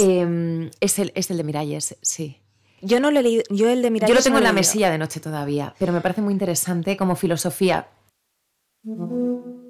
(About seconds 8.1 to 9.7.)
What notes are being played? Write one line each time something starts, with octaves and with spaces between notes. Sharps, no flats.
A3
F3
B3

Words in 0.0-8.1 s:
Eh, es, el, es el de Miralles, sí. Yo no lo he leído, yo el de Miralles Yo lo tengo no en la mesilla de noche todavía, pero me parece muy interesante como filosofía.